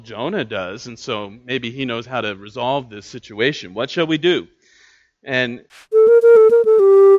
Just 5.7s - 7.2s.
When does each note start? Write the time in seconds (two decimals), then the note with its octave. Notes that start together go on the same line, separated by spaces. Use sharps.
5.93 A4
6.08 A#4
6.22 A#4
6.36 A4
6.51 A#4
6.65 A4
6.79 G4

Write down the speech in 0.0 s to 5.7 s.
Jonah does, and so maybe he knows how to resolve this situation. What shall we do? And